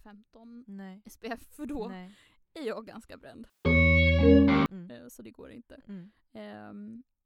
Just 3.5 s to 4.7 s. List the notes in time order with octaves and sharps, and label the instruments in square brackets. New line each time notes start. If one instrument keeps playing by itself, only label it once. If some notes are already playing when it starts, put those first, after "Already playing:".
[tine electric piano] E2 [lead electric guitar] C#5
[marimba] G#3 C#4 A#4
[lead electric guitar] D#2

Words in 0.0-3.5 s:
15 Nej. SPF för då Nej. är jag ganska bränd.